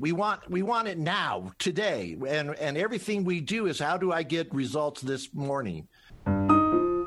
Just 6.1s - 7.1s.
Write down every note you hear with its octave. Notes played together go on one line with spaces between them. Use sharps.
G2
D#4 D#6
F3